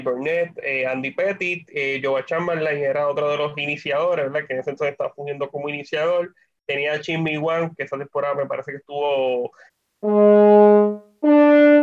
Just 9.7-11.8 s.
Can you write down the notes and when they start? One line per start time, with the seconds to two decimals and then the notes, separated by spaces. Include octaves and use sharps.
10.04 G#3
11.24 D4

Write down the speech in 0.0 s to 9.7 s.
Burnett, eh, Andy Pettit, eh, Joe Chamberlain era otro de los iniciadores, ¿verdad? que en ese entonces estaba fungiendo como iniciador. Tenía a Jimmy Wang, que esa temporada me parece que estuvo